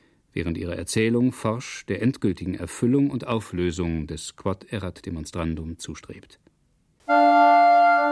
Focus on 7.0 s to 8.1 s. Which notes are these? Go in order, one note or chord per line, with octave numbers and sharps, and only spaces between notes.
D4 F5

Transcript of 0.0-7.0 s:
während ihre Erzählung forsch der endgültigen Erfüllung und Auflösung des Quod erat demonstrandum zustrebt.